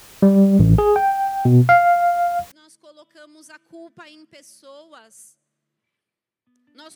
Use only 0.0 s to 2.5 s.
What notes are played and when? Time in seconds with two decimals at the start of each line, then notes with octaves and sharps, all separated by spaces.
0.22 G3
0.59 A1
0.78 G#4
0.96 G5
1.45 B2
1.69 F5